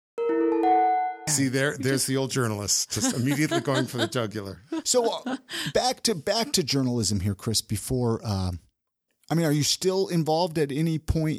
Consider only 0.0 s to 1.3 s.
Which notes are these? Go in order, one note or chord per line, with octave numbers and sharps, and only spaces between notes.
A#4
E4
A4
A5
F#5